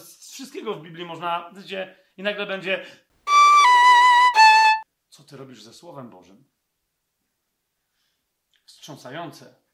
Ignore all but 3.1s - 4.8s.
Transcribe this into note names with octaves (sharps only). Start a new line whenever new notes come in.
D6
B5
A5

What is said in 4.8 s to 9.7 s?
co ty robisz ze Słowem Bożym? Wstrząsające.